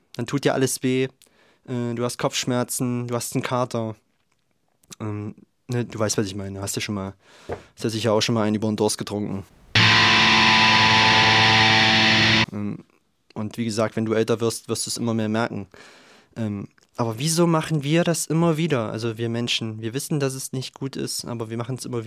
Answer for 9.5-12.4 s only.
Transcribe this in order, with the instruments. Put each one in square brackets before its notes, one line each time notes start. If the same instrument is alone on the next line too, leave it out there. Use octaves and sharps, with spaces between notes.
[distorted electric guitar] A2 F3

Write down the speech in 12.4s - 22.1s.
Ähm, und wie gesagt, wenn du älter wirst, wirst du es immer mehr merken. Ähm, aber wieso machen wir das immer wieder? Also wir Menschen, wir wissen, dass es nicht gut ist, aber wir machen es immer